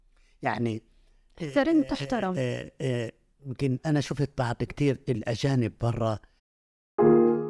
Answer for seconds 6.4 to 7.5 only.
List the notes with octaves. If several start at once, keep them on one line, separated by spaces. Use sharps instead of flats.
D#3 A#3 F4 G#4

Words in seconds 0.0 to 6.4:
يعني تحترم تحترم. آه، آه، يمكن أنا شفت بعض كتير الأجانب برا